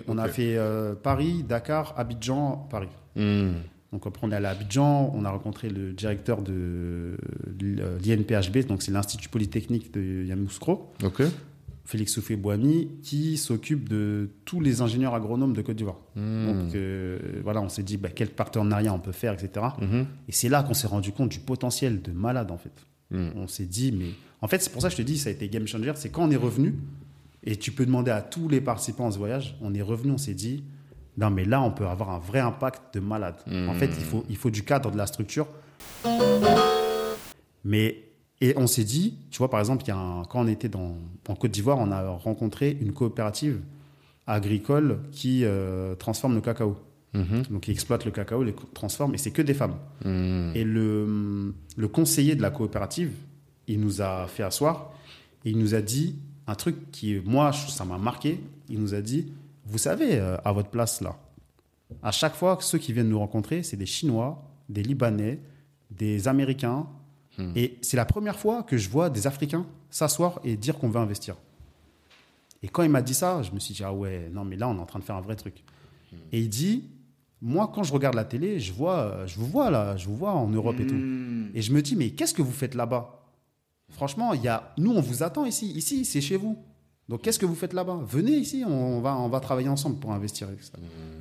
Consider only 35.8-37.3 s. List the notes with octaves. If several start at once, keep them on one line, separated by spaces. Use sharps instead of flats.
A#3
C#2 B4 D5
A1 F2 G#3 F#4 D5 F5
A3 F#4 A#4 C5 G#5 D#6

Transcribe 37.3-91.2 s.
Mais, et on s'est dit, tu vois, par exemple, il y a un- quand on était dans, en Côte d'Ivoire, on a rencontré une coopérative agricole qui euh, transforme le cacao. Mhm. Donc, qui exploite le cacao, les transforme, et c'est que des femmes. Mhm. Et le, le conseiller de la coopérative, il nous a fait asseoir et il nous a dit un truc qui, moi, ça m'a marqué. Il nous a dit, vous savez, euh, à votre place là, à chaque fois que ceux qui viennent nous rencontrer, c'est des Chinois, des Libanais, des Américains. Hmm. Et c'est la première fois que je vois des Africains s'asseoir et dire qu'on veut investir. Et quand il m'a dit ça, je me suis dit, ah ouais, non, mais là, on est en train de faire un vrai truc. Et il dit, moi, quand je regarde la télé, je vois, euh, je vous vois là, je vous vois en Europe et tout. Mhm. Et je me dis, mais qu'est-ce que vous faites là-bas? Franchement, il y a, nous, on vous attend ici. Ici, c'est chez vous. Donc, qu'est-ce que vous faites là-bas? Venez ici, on va, on va travailler ensemble pour investir. Avec ça.